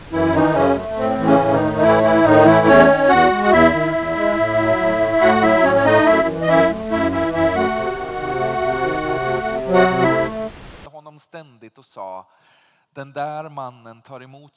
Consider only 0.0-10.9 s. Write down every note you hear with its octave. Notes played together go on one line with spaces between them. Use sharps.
F#2 E3 E4
D#3 E3 D#4
F#2 C#3 C#4
A3
A2 C4
E3
C#3 C#4
A2
D#3 D#4
A3
A2 E3 E4
E3 E4
A2 D#3 D#4
E3 A3 E4
E2 C#4 C#5
D#3
E2 F#4 F#5
G#3
F#5
E2 E4 E5
D#3
E2
G#3
A2
F#3
A2
A3
A2 F#4 F#5
F#3 E4 E5
A2 C#4 C#5
C#5
A3 D#4 D#5
F#2 E4 E5
E3
D#5
F#2 E4 E5
A3
F#2 E4 E5
E3 E4 E5
F#2 E4 E5
A3 F#4 F#5
C3
D#3
C3
A3
C3
D#3
C3
A3
C3
F#3
F#4 F#5
C3
E4 E5
A3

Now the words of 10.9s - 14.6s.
honom ständigt och sa den där mannen tar emot